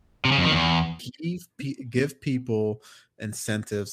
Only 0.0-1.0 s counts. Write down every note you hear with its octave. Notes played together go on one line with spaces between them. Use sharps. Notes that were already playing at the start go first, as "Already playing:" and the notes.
C3
C#3
F2
D#3
E2